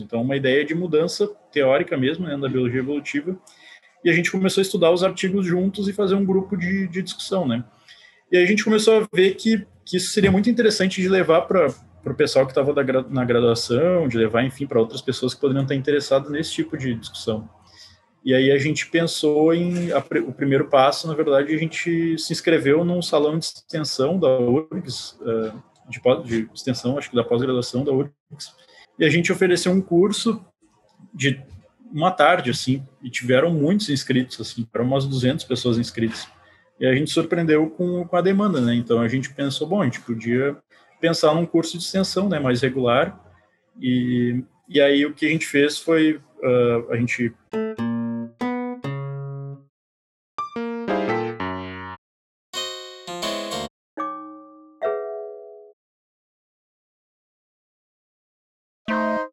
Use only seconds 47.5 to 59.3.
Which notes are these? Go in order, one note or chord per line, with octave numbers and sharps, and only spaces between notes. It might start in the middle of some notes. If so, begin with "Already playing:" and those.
A3
A#2
B3
C#3
D6
A#3
G3 D#4 E4 G#4 C5 F5
A#2 F4 A4 G5 B6
F#2
F#4 C5 D#5
F3
G#3 B3 C4 E4 C#5
D2 A#3 C5 C#6
D#4 C#5 G5 D6
G#4 B4 C#5 E5 F#5
A3 D#4 C5 D#5